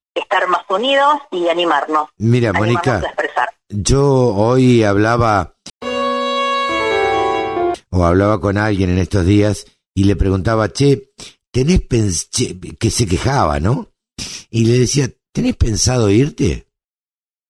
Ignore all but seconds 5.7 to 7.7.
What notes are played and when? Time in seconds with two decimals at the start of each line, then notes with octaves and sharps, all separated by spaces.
5.82 B3 C#5
6.69 E4
6.80 A4
6.91 G4
7.02 F#4
7.13 E4
7.35 E4
7.56 F4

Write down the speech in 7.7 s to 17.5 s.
o hablaba con alguien en estos días y le preguntaba, che, ¿tenés que se quejaba, ¿no? Y le decía, ¿tenés pensado irte?